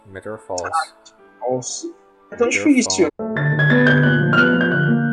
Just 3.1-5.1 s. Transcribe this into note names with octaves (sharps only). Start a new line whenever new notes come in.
A3
D3 A6
D3
G#6
B3 A6
D3 G6
A#2 F#6
F3
F6
B3 F#6
F3
G6
D3 F#6
A#3